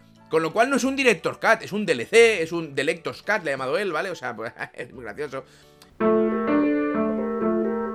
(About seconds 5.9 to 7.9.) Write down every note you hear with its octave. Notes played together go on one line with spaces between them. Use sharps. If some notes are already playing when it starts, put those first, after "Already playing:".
A3 F4 A4
G4 A#4
D4
A4 C5
A3
C5
G4 A#4
A3 F4 A4
G4 A#4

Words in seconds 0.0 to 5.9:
Con lo cual no es un Director's Cut, es un DLC, es un Delector's Cut, le ha llamado él, ¿vale? O sea, pues, es muy gracioso.